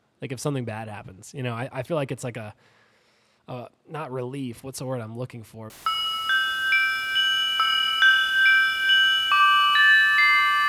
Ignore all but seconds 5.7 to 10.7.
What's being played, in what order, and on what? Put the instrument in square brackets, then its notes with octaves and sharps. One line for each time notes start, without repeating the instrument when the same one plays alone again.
[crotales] E6
G6
D7
F#7
E6
G6
D7
F#7
D6
A6
C7